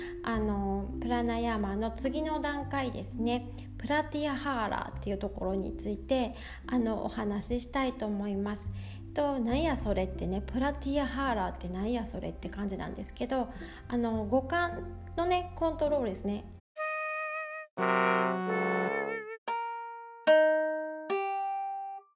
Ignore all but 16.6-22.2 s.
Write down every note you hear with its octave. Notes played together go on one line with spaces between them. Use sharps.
D#5
C3 F#3 A#4
C#2 A4
A#4
D#4
G4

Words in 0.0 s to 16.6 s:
あのプラナヤーマの次の段階ですね。プラティアハーラーっていうところについてあのお話ししたいと思います。となんやそれってねプラティアハーラーってなんやそれって感じなんですけどあの五感のねコントロールですね。